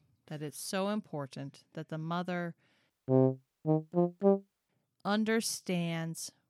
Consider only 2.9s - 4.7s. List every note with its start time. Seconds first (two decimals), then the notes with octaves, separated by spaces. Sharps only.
3.09 C3
3.66 D#3
3.95 F3
4.23 G3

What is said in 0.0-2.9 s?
that it's so important that the mother